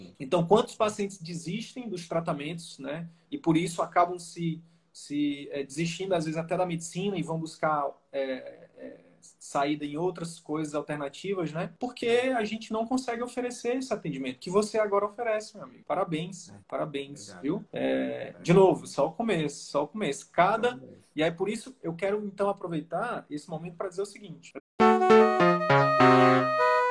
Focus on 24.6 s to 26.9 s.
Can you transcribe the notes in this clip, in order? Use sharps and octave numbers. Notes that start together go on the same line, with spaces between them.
A3 F#4 A4
F#4
A3 A4
D#5
F3 F4 D#5
D#5
C#3 C#4
D#5
C3 C4 F#4
D#5
D#5
B4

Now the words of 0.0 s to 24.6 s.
Então, quantos pacientes desistem dos tratamentos, né? E por isso acabam se, se é, desistindo, às vezes, até da medicina e vão buscar é, saída em outras coisas alternativas, né? Porque a gente não consegue oferecer esse atendimento que você agora oferece, meu amigo. Parabéns, é. parabéns, Obrigado. viu? É, de novo, só o começo, só o começo. Cada e aí por isso eu quero então aproveitar esse momento para dizer o seguinte: é